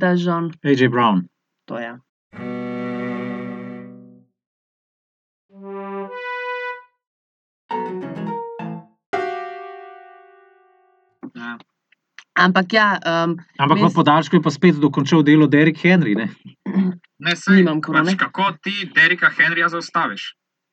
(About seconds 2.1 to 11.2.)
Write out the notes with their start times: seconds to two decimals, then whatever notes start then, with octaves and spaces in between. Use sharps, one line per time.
2.34 B2 G3
5.52 G3
6.07 B4
7.71 G2 F#3 B3 A4 A#5
7.86 F#3 F#4
8.01 F#2 C#3 E3 C#4
8.15 G#2 E3 F#3 G#3
8.27 A#4 A#5
8.59 A2 E3 F5 A5
9.13 F#4 G4 F5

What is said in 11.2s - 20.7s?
Ja. Ampak ja. Um, Ampak mes... v podaljšku je pa spet dokončal delo Derek Henry. Ne, ne sej, pač, kako ti Dereka Henryja zaustaviš?